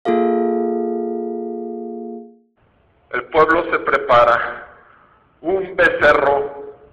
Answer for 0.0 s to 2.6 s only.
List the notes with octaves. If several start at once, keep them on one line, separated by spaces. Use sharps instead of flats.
A#3 F4 G#4 A4 F5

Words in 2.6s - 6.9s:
El pueblo se prepara un becerro